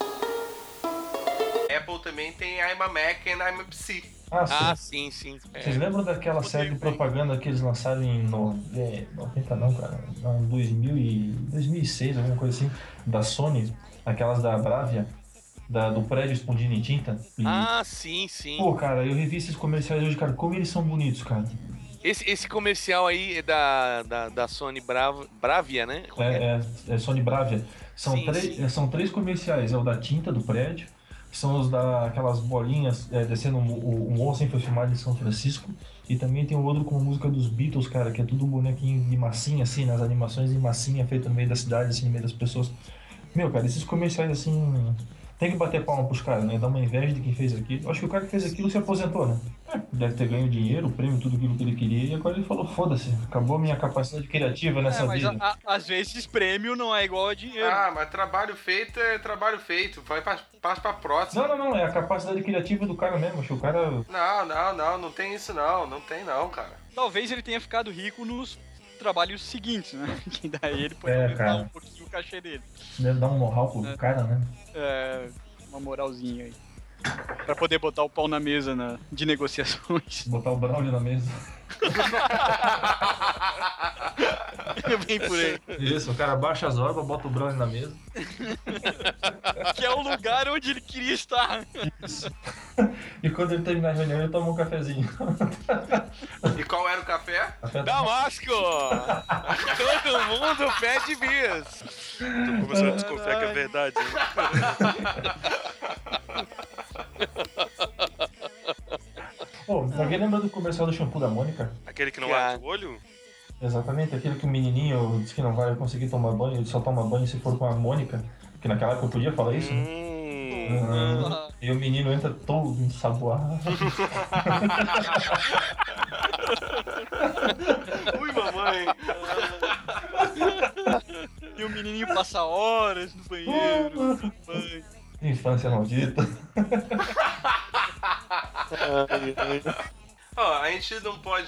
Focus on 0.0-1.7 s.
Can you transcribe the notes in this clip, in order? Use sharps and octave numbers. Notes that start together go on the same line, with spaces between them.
G#4
A#4
E4
C#5
F5
A4
A#4